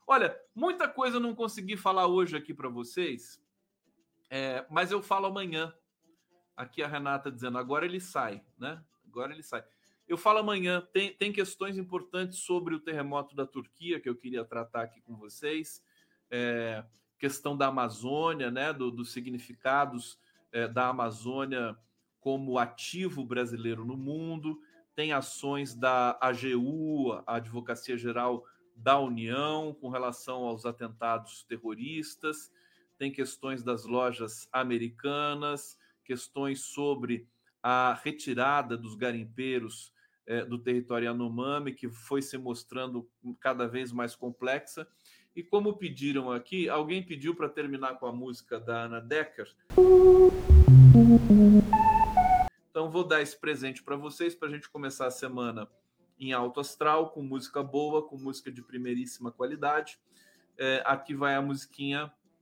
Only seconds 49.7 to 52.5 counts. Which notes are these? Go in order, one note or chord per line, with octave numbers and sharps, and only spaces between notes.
F#4
D2
C3
A#3
G#3
A5
F#5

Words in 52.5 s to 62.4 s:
então vou dar esse presente para vocês para a gente começar a semana em alto astral, com música boa, com música de primeiríssima qualidade. É, aqui vai a musiquinha